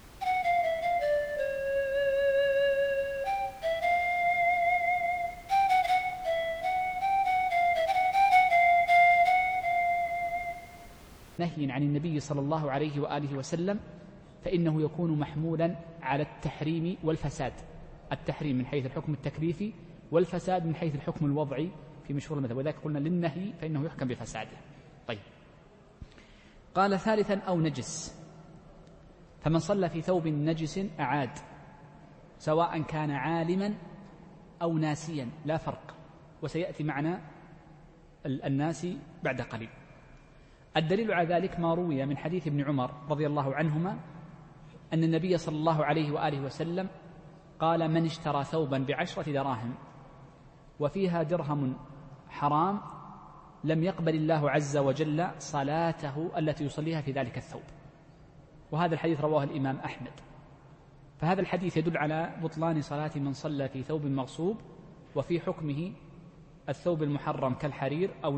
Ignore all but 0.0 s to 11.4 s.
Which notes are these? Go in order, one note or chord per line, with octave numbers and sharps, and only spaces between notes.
G5
F#5
F5
E5
F5
D5
C#5
G5
E5
F5
G5
F#5
F5
F#5
E5
F#5
G5
F#5
F5
E5
G5
F#5
G5
F#5
F5
F5
F#5
F5